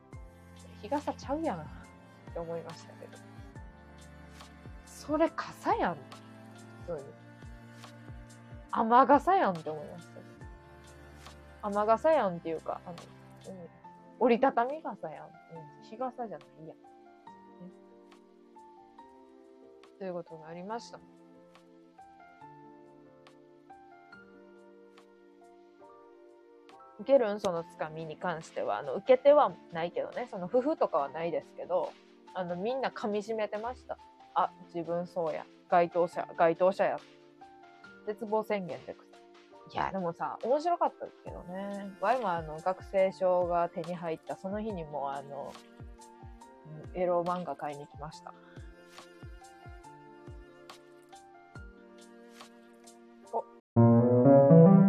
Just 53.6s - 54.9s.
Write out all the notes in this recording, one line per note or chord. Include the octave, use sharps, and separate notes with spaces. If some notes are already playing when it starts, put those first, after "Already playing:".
A#2
B2
C#3
E3
G3